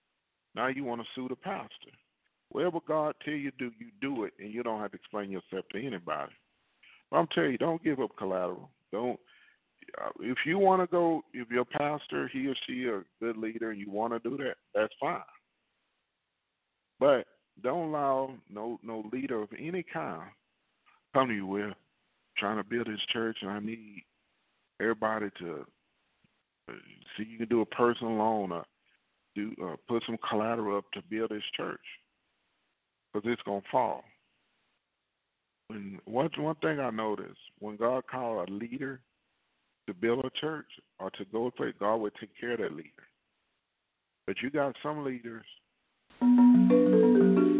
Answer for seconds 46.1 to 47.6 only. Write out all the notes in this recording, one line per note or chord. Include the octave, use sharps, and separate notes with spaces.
B3
B3
F#3
D4 B4
F#3
A4
B3
G4
F#3
D4 F#4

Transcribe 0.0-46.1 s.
now you want to sue the pastor. Whatever God tell you do, you do it, and you don't have to explain yourself to anybody. But I'm telling you, don't give up collateral. Don't. Uh, if you want to go, if your pastor, he or she, a good leader, and you want to do that, that's fine. But don't allow no no leader of any kind come to you with trying to build this church, and I need everybody to See, you can do a personal loan or do uh, put some collateral up to build this church because it's gonna fall. When one one thing I noticed when God called a leader to build a church or to go to place, God would take care of that leader. But you got some leaders